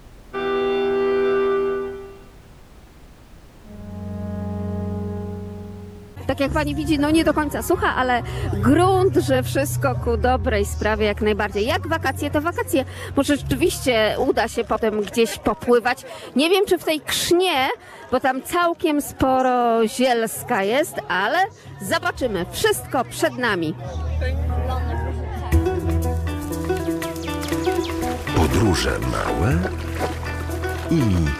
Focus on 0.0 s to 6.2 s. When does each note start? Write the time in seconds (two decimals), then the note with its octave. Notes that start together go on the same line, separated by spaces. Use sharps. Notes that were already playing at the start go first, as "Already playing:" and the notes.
0.34 B2 E3 G4
3.63 F#2 G#3